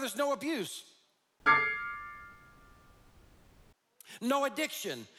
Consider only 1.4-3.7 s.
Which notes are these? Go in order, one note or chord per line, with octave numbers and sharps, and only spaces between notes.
D6 F6 G#6 A6 C7 C#7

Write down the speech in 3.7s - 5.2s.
no addiction,